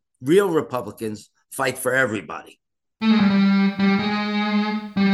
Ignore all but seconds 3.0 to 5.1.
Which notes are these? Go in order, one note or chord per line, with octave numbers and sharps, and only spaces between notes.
A3
G#3
G3
G3
G3
G#3
G3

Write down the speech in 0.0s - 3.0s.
real Republicans fight for everybody.